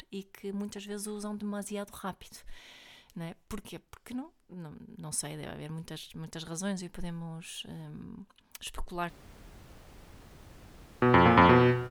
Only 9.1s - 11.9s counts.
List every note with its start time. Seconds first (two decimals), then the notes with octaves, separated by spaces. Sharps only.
11.02 B2
11.14 F2
11.26 A#2
11.37 F2
11.49 B2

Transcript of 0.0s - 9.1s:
e que muitas vezes usam demasiado rápido. Né? Porquê? Porque não, não, não sei, deve haver muitas, muitas razões e podemos um, especular